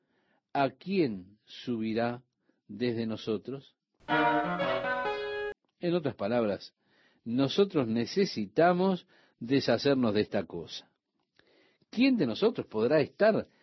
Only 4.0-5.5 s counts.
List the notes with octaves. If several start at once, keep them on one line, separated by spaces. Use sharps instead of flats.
D3 A#3 D4
F3
B2 E3 C#5
B3
G#4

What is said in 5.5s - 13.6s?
En otras palabras, nosotros necesitamos deshacernos de esta cosa. ¿Quién de nosotros podrá estar